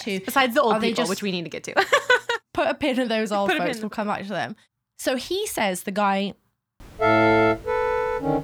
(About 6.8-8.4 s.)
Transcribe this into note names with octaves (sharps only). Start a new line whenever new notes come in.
A2 A4 E5 F5
A4 B4
D3 D#3 C#4